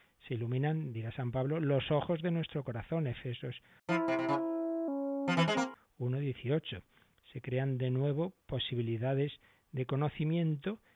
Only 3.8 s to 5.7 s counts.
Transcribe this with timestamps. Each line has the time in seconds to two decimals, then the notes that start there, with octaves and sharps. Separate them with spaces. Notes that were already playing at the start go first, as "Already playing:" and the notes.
3.89 F3 E4
4.08 C3
4.19 C3
4.29 C#3
4.88 C#4
5.27 F3 C4
5.37 E3
5.48 G#3
5.54 A#3 C4